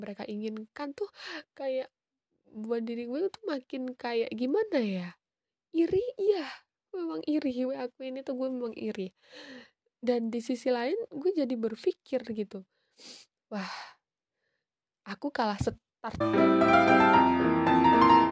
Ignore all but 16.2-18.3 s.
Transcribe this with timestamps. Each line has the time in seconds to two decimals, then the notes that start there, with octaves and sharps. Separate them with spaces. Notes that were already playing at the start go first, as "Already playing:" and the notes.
Already playing: A2 D5
16.33 G3 C4 E4
16.61 A2 E5
16.68 G5
16.73 F5
16.87 G3 C4 E4 G5
17.00 A5
17.13 F2 A#5
17.40 E3 A#3
17.66 F2 A5
17.84 A#5
17.93 E3 A#3
18.01 C6
18.09 A#5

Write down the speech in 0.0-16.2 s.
mereka inginkan tuh kayak buat diri gue tuh makin kayak gimana ya? Iri iya memang iri. Gue aku ini tuh gue memang iri. Dan di sisi lain gue jadi berpikir gitu. Wah aku kalah start